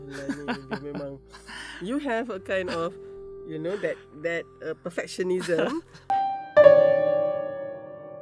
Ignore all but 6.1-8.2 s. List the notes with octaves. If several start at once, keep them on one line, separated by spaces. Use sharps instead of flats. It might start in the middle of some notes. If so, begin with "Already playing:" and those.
Already playing: G5
D5
C#5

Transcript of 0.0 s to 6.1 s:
Alah, ni dia memang you have a kind of you know that that uh, perfectionism